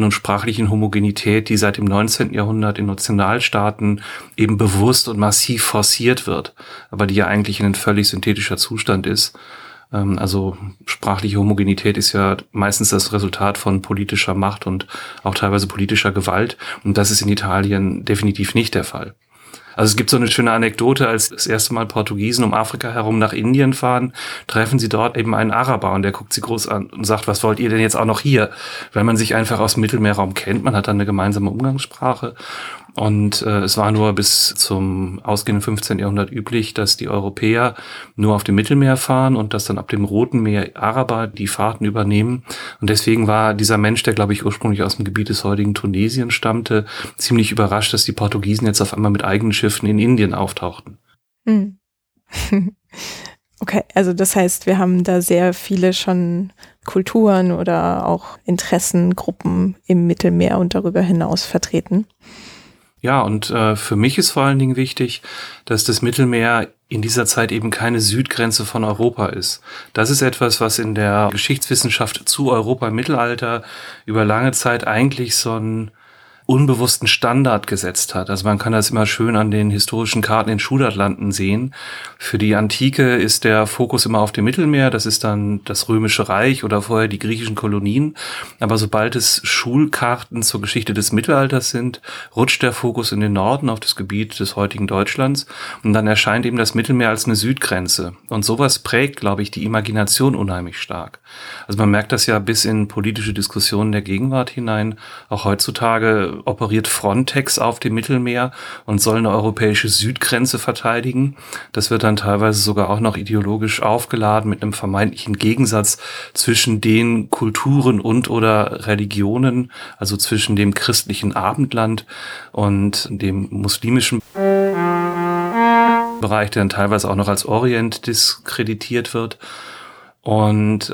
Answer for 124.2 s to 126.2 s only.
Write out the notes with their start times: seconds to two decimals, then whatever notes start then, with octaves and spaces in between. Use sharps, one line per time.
124.37 G3
124.76 F3
125.16 F3
125.55 A#3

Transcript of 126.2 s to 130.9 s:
Bereich, der dann teilweise auch noch als Orient diskreditiert wird. Und